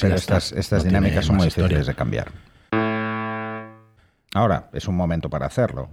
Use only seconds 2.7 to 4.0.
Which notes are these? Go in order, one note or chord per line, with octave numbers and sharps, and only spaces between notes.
A2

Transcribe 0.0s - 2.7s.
Pero estas, estas dinámicas son muy difíciles de cambiar.